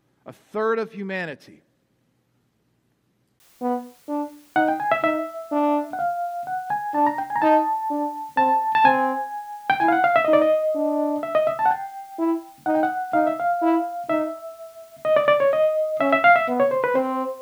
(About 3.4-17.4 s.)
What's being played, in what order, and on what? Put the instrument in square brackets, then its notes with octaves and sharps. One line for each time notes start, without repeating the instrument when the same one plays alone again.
[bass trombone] B3
D4
[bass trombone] D#4 [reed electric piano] F#5
[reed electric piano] G5
G#5
E5
[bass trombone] D#4 [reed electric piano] E5
[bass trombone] D4
[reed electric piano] F#5
F5
F#5
G#5
[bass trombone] D4 [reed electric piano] A5
[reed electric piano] A#5
G5
G#5
A#5
[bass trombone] D#4 [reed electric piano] A5
[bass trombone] D4
[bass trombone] C4 [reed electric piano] A5
[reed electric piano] A5
[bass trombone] C4 [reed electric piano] G#5
[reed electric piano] G5
[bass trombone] E4 [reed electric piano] G#5
[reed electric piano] F5
F#5
F5
E5
[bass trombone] D#4 [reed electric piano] D#5
[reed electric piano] D5
D#5
[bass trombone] D4
[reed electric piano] E5
D#5
E5
A5
F#5
G5
[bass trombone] E4
[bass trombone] D#4 [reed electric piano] F#5
[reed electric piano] G5
F#5
[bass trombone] D#4 [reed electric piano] F5
[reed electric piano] E5
F5
[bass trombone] E4
[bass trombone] D#4 [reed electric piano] E5
[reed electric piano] D#5
D5
D5
C#5
D#5
[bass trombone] C#4 [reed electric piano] E5
[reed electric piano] E5
F5
E5
[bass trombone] B3
[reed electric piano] C#5
C5
B4
[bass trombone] C4 [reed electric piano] C5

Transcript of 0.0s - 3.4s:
a third of humanity.